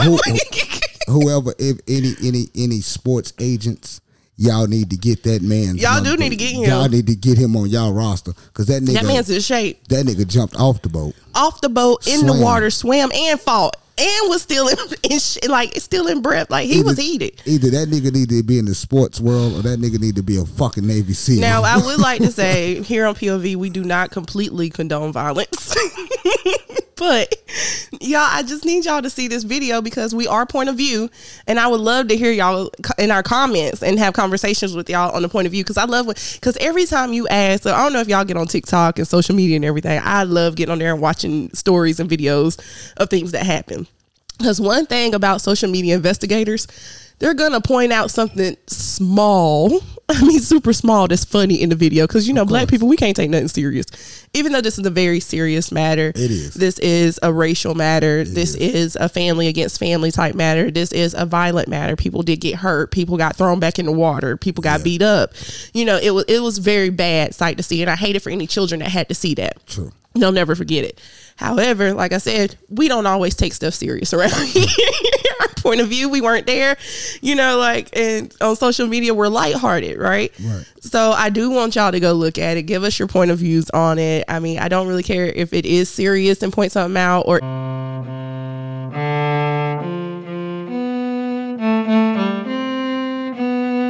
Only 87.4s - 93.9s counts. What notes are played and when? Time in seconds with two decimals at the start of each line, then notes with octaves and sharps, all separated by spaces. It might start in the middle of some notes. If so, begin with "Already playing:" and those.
Already playing: C3
88.04 C3
88.92 D3
89.81 F3
90.26 F3
90.70 B3
91.59 A3
91.88 A3
92.18 G3
92.47 C4
93.35 B3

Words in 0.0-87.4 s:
Who- Whoever, if any any any sports agents, y'all need to get that man. Y'all do need to get him. Y'all need to get him on y'all roster because that nigga that man's in shape. that nigga jumped off the boat. Off the boat, in the water, swam and fought, and was still in, in sh- like still in breath. Like he was heated. Either that nigga need to be in the sports world or that nigga need to be a fucking Navy SEAL. Now, I would like to say here on POV, we do not completely condone violence. but y'all, I just need y'all to see this video because we are point of view, and I would love to hear y'all in our comments and have conversations with y'all on the point of view because I love because every time you ask, so I don't know if y'all get on TikTok and social media and everything. I love getting on there and watching stories and videos of things that happen. Because one thing about social media investigators, they're gonna point out something small. I mean, super small. That's funny in the video because you know, black people we can't take nothing serious. Even though this is a very serious matter, It is. This is a racial matter. this is. a family against family type matter. This is a violent matter. People did get hurt. People got thrown back in the water. People got Yeah. beat up. You know, it was it was very bad sight to see, and I hate it for any children that had to see that. True. They'll never forget it. However, like I said, we don't always take stuff serious around here. Point of view, we weren't there, you know, like, and on social media, we're lighthearted, right? Right. So I do want y'all to go look at it. Give us your point of views on it. I mean, I don't really care if it is serious and point something out or